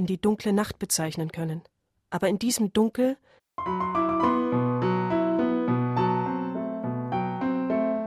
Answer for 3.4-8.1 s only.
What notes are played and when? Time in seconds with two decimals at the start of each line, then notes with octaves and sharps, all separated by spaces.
3.58 C6
3.66 F#3 B5
3.80 C6
3.95 E4 D6
4.09 D6
4.20 B5
4.23 B3 C6
4.52 B2
4.82 F#3
5.10 E4
5.39 B3
5.68 B2
5.96 F#3 A5
6.26 C4
6.55 A3
6.84 B2
7.12 F#3 G5
7.41 C4
7.70 A3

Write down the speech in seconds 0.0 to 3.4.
die dunkle Nacht bezeichnen können aber in diesem Dunkel